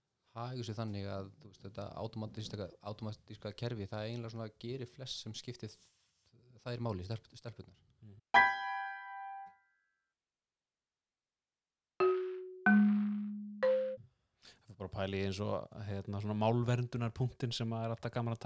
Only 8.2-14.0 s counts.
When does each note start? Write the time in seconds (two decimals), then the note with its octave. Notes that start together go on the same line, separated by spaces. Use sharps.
8.34 G5 B5 G6 G#6 B6
12.00 F#4
12.66 G#3
13.63 C5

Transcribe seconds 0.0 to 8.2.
haga sér þannig að veist, þetta automatíska, automatíska kerfi það er einlega svona að geri flest sem skiptið það er máli, stelp, stelpunar